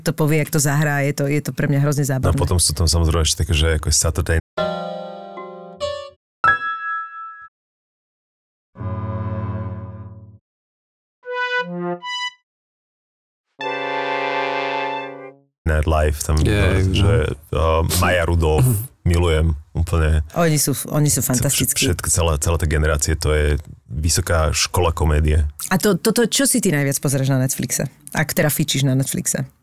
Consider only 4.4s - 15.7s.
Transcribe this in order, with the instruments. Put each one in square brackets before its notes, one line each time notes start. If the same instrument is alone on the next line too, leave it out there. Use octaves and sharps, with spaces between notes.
[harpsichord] F3 G3 [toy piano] F#4 B4 D#5
[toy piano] F#4
[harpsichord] C#5 D5
[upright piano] E6 G#6
[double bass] F#2 A2
[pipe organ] B4
F3
B5
[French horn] C#3 [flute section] G4 B4 C5 [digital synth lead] A5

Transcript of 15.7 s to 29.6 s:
Night Live, tam, Je, yeah, no. že uh, Maja Rudolf, milujem úplne. Oni sú, oni sú fantastickí. Všetko, celá, celá tá generácie, to je vysoká škola komédie. A to, toto, čo si ty najviac pozeráš na Netflixe? Ak teda fičíš na Netflixe?